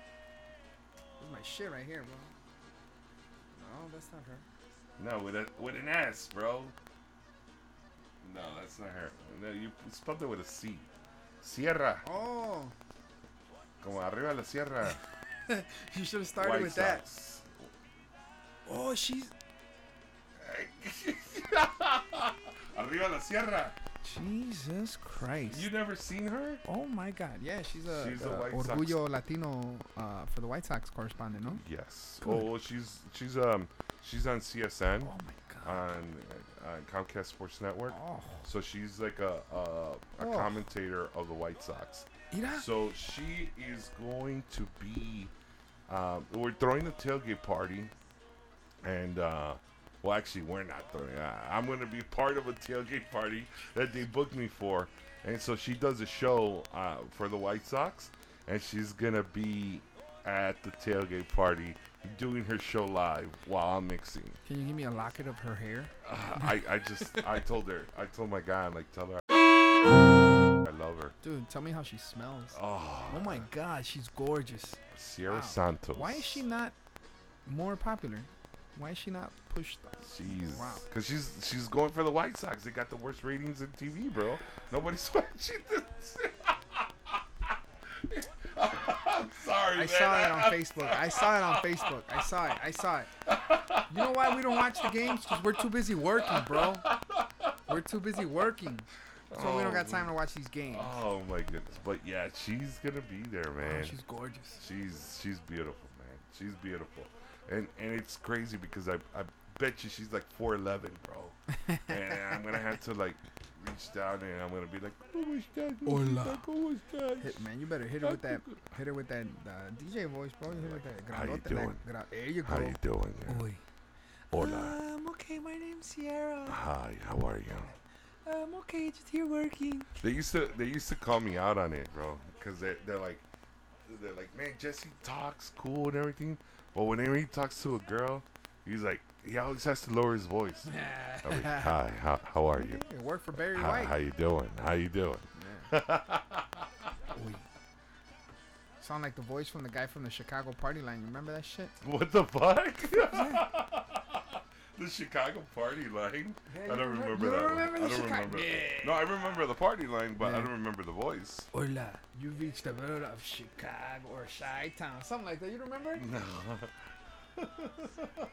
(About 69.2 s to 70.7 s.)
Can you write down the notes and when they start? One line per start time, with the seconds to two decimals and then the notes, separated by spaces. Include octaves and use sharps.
69.30 E4 C#5
69.84 F#2 C3 A#4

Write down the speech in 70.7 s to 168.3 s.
I love her. Dude, tell me how she smells. Oh, Oh my God, she's gorgeous. Siera Wow. Santos. Why is she not more popular? Why is she not pushed? Jeez. Wow. Because she's she's going for the White Sox. They got the worst ratings in TV, bro. Nobody's watching this. I'm sorry, I man. saw it on I'm Facebook. I saw it on Facebook. I saw it. I saw it. You know why we don't watch the games? Because we're too busy working, bro. We're too busy working. So we don't got time to watch these games. Oh my goodness. But yeah, she's gonna be there, Oh, man. she's gorgeous. She's she's beautiful, man. She's beautiful, and and it's crazy because I I bet you she's like four eleven, bro. and I'm gonna have to like reach down and I'm gonna be like, ¿Cómo estás? Hola. ¿Cómo estás? Hit, man, you better hit her with that. Hit her with that uh, DJ voice, bro. Hit her with that. How you grandote, that doing? gra- there you go. How you doing? man? Oi. Hola. I'm okay. My name's Siera. Hi. How are you? I'm okay. Just here working. They used to they used to call me out on it, bro, because they're they're like they're like, man, Jesse talks cool and everything, but whenever he talks to a girl, he's like he always has to lower his voice. I'm like, Hi. How how are you? It worked for Barry How, White. how you doing? How you doing? Oi. Sound like the voice from the guy from the Chicago party line. You remember that shit? What the fuck? the Chicago party line. I don't remember- remember you that. don't one. remember the I don't Chicago- remember. No, I remember the party line, but. I don't remember the voice. Hola, you've reached the middle of Chicago or Chi Town. Something like that. You remember? No.